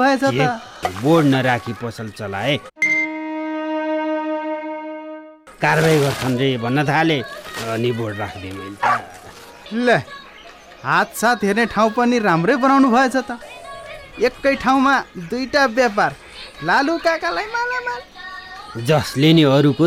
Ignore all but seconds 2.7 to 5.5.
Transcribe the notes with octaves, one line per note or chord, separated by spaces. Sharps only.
D#4 C7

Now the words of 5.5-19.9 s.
कारवाही गर्छन् रे भन्न थाले। अनि बोर्ड राखिदिएँ मैले ल हात साथ हेर्ने ठाउँ पनि राम्रै बनाउनु भएछ त। एकै ठाउँमा दुईटा व्यापार लालु काकालाई मालामाल। जसले नि अरूको